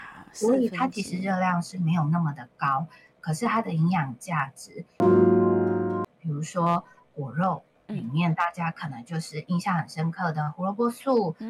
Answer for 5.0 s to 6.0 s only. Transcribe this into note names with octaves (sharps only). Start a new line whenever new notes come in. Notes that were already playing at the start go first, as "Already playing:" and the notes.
Already playing: G#2 F#3 A#3 F4